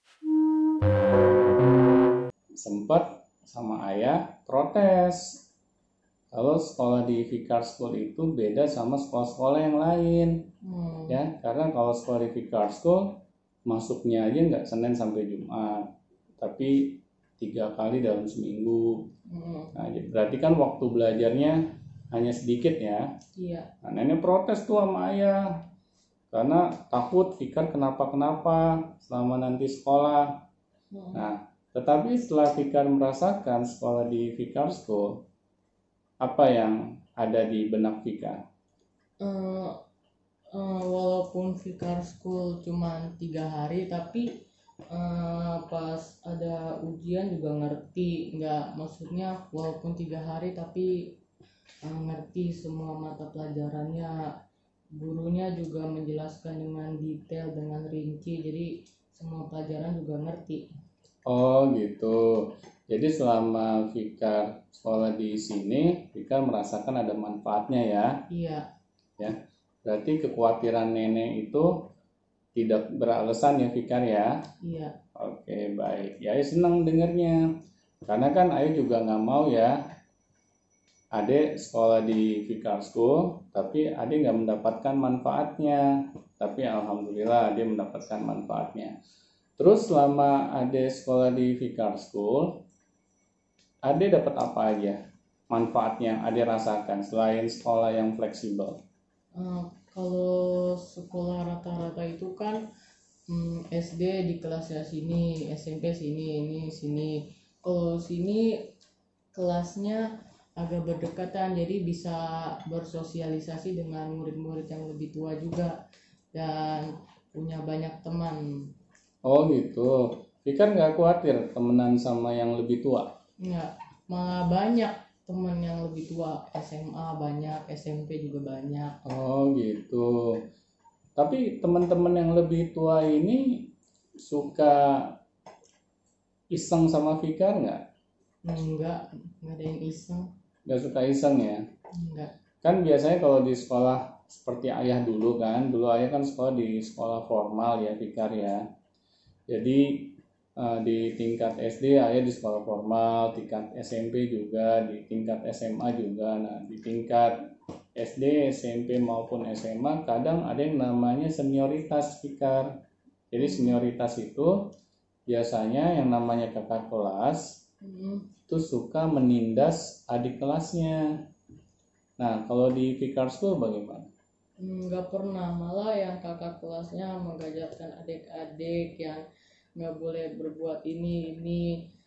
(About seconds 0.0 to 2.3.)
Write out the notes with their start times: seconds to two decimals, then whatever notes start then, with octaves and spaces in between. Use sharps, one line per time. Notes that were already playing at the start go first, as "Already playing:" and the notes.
0.23 D#4
0.82 G2 C5
1.13 B2
1.59 C3 C4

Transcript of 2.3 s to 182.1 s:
sempat sama ayah protes kalau sekolah di Fikar School itu beda sama sekolah-sekolah yang lain Hmm. ya karena kalau sekolah di Fikar School masuknya aja nggak Senin sampai Jumat tapi tiga kali dalam seminggu Hmm. nah berarti kan waktu belajarnya hanya sedikit ya Iya. Nah, nenek protes tuh sama ayah karena takut Fikar kenapa-kenapa selama nanti sekolah. Hmm. Nah, tetapi setelah Fikar merasakan sekolah di Fikar School, apa yang ada di benak Fikar? Eh, eh, walaupun Fikar School cuma tiga hari, tapi eh, pas ada ujian juga ngerti. Nggak, maksudnya walaupun tiga hari, tapi eh, ngerti semua mata pelajarannya. Gurunya juga menjelaskan dengan detail, dengan rinci. Jadi semua pelajaran juga ngerti. Oh gitu. Jadi selama Fikar sekolah di sini, Fikar merasakan ada manfaatnya ya. Iya. ya. Berarti kekhawatiran nenek itu tidak beralasan ya Fikar ya. Iya. Oke baik, ya Ayu senang dengernya. Karena kan Ayu juga nggak mau ya Ade sekolah di Fikar School, tapi Ade nggak mendapatkan manfaatnya. Tapi Alhamdulillah Ade mendapatkan manfaatnya. Terus selama Ade sekolah di Fikar School, Ade dapat apa aja manfaatnya yang Ade rasakan selain sekolah yang fleksibel? Eh, kalau sekolah rata-rata itu kan hmm, SD di kelasnya sini, SMP sini, ini sini. Kalau sini kelasnya agak berdekatan, jadi bisa bersosialisasi dengan murid-murid yang lebih tua juga dan punya banyak teman. Oh gitu. Fikar nggak khawatir temenan sama yang lebih tua? Enggak, malah banyak teman yang lebih tua SMA banyak SMP juga banyak Oh gitu. Tapi teman-teman yang lebih tua ini suka iseng sama Fikar nggak? enggak enggak ada yang iseng Nggak suka iseng ya? enggak Kan biasanya kalau di sekolah seperti ayah dulu kan, dulu ayah kan sekolah di sekolah formal ya Fikar ya. Jadi eh, di tingkat SD ayah di sekolah formal, tingkat SMP juga, di tingkat SMA juga. Nah di tingkat SD, SMP maupun SMA kadang ada yang namanya senioritas Fikar. Jadi senioritas itu biasanya yang namanya kakak kelas Hmm, itu suka menindas adik kelasnya. Nah, kalau di Fikar School bagaimana? nggak pernah malah yang kakak kelasnya mengajarkan adik-adik yang nggak boleh berbuat ini ini